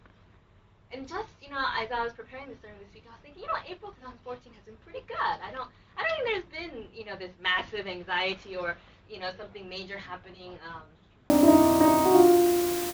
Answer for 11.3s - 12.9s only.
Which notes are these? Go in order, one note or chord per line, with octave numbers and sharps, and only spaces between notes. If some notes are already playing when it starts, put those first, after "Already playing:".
Already playing: C4 D4 D#4
E4
D#4
D#4
F#4
F4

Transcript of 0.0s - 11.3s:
And just, you know, as I was preparing this sermon this week, I was thinking, you know, April 2014 has been pretty good. I don't, I don't think there's been, you know, this massive anxiety or, you know, something major happening um,